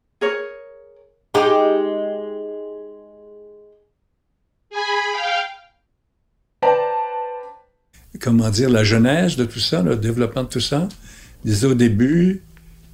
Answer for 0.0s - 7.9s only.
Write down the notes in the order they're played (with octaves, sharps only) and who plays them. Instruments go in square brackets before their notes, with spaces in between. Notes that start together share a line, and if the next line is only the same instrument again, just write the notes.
[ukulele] G#4 A#4 C#5
[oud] G#3 D#4 G4
[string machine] G#4 G#5 B5
F5 G5
[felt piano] B4 C5 D5 G5 A5 A#5